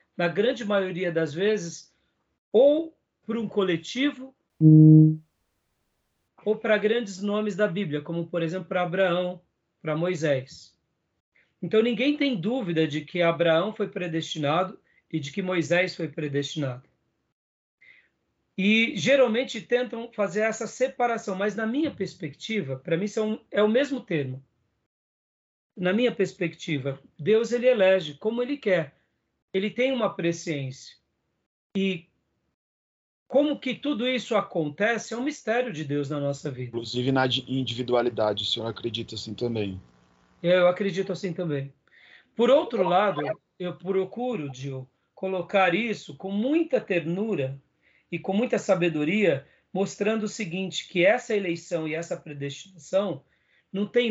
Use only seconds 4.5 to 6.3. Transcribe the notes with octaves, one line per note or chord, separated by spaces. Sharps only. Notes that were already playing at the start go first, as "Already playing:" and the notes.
D#3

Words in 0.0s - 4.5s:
na grande maioria das vezes, ou para um coletivo